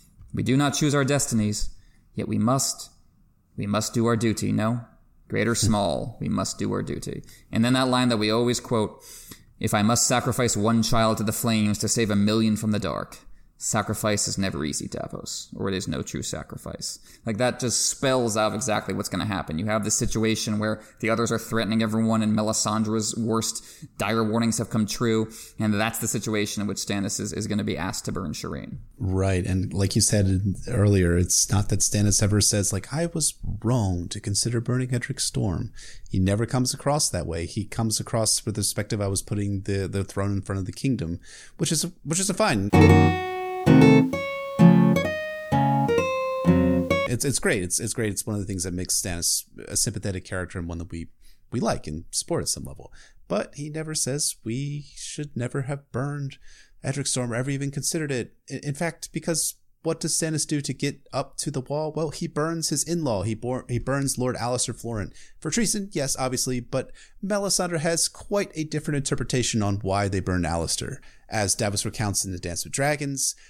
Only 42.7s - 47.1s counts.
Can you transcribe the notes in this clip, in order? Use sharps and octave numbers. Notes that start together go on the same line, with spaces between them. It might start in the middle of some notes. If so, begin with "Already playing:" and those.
F#2 D#3 A#3 F#4
A4
F#4
C3 D#3 A3 F#4
A4
C#5
C#3 F3 A3
C#5
D#5
C#3 A3 C#4
A#4
C5
F2 C#3 F#3
C#5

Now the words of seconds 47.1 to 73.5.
It's, it's great. It's, it's great. It's one of the things that makes Stannis a sympathetic character and one that we we like and support at some level. But he never says we should never have burned Edric Storm or ever even considered it. In fact, because what does Stannis do to get up to the wall? Well, he burns his in-law. He, bor- he burns Lord Alliser Florent. For treason, yes, obviously, but Melisandre has quite a different interpretation on why they burned Alliser. As Davos recounts in The Dance with Dragons,